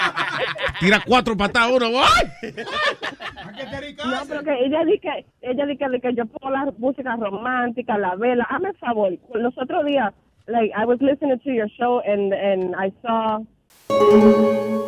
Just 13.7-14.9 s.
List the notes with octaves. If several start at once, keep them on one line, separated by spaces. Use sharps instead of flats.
C#5
G#4
A3
C#5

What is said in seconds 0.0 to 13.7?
Tira cuatro patadas uno. ¡ay! No, pero que ella dice que, ella dice que, que yo pongo la música romántica, la vela. Hazme el favor. Los otros días, like, I was listening to your show and, and I saw